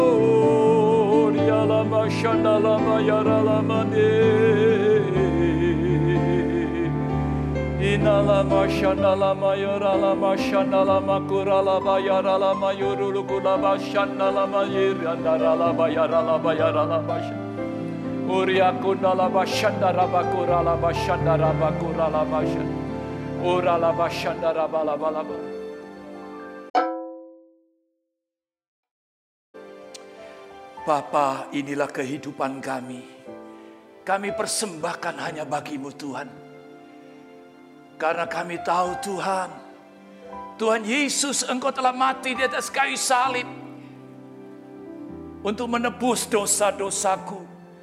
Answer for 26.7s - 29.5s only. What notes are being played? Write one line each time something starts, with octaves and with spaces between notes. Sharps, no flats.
E4 C5 F#5